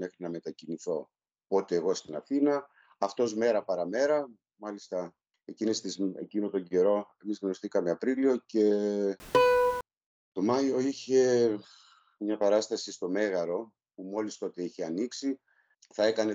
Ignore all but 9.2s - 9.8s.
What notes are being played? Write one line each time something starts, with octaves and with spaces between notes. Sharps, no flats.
B4